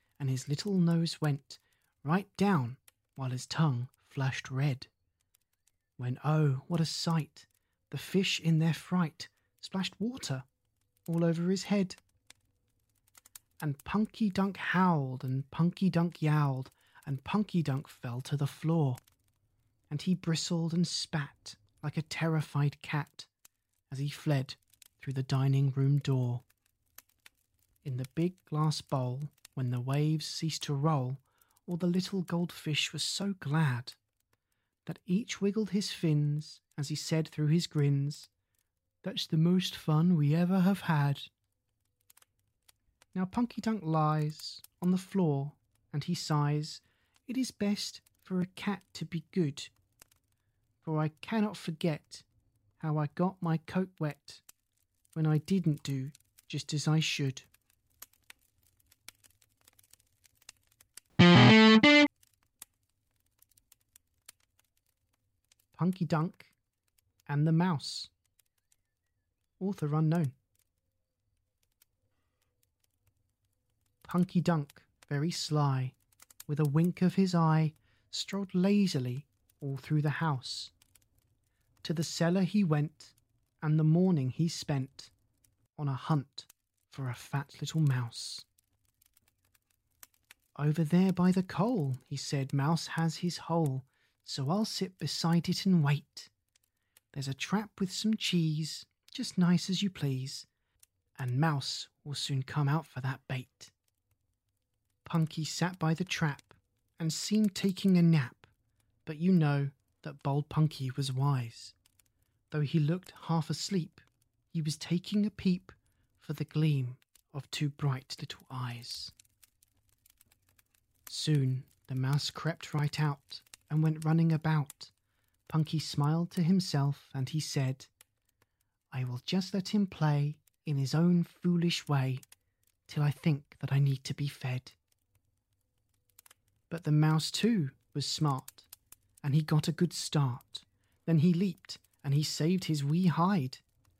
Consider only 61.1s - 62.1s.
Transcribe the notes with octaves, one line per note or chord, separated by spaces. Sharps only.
F3
B2 G#3
A3
D4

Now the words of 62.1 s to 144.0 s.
Punky Dunk and the Mouse. Author unknown. Punky Dunk, very sly, with a wink of his eye, strolled lazily all through the house. To the cellar he went, and the morning he spent on a hunt for a fat little mouse. Over there by the coal, he said, Mouse has his hole, so I'll sit beside it and wait. There's a trap with some cheese, just nice as you please, and Mouse will soon come out for that bait. Punky sat by the trap and seemed taking a nap, but you know that bold Punky was wise. Though he looked half asleep, he was taking a peep for the gleam of two bright little eyes. Soon the mouse crept right out and went running about. Punky smiled to himself and he said, I will just let him play in his own foolish way till I think that I need to be fed. But the mouse too was smart, and he got a good start. Then he leaped and he saved his wee hide,